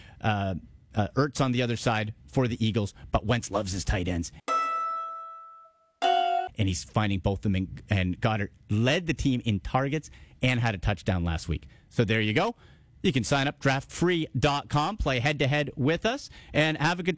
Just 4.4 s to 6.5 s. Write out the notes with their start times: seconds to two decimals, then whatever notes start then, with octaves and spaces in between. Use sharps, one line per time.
4.48 E5
6.02 F#4 F5